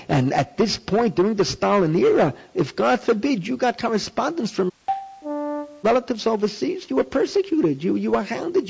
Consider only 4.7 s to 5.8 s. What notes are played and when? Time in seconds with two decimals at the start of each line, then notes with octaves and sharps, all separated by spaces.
4.88 G5
5.25 D4